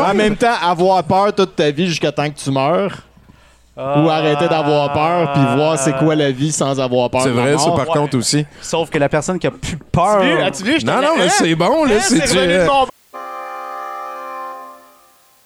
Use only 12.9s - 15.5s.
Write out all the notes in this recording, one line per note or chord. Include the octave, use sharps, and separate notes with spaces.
C4 F4 G#4 D5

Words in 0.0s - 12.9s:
En même temps, avoir peur toute ta vie jusqu'à temps que tu meurs. Ou arrêter d'avoir peur, puis voir c'est quoi la vie sans avoir peur. C'est vrai, ça, par contre, aussi. Sauf que la personne qui a plus peur. As-tu vu? je Non, t'en non, ai- mais c'est bon, là. Hein, c'est c'est du, euh,